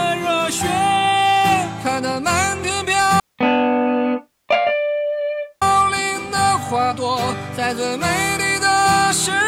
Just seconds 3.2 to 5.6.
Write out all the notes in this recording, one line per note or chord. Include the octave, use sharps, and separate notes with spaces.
B3 D4
D5 F5
D5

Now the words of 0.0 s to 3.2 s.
热血。看那满天飘